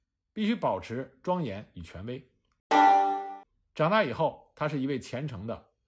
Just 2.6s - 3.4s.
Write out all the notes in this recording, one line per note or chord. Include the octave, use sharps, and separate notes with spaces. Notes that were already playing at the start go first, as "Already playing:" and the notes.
G3 D4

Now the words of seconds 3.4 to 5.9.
长大以后，他是一位虔诚的